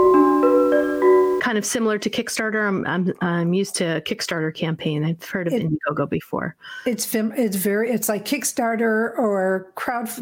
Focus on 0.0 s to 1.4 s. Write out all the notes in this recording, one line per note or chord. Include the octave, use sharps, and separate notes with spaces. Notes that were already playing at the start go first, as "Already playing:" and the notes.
Already playing: F#4 D5 C6
D4
B4
D5
F#4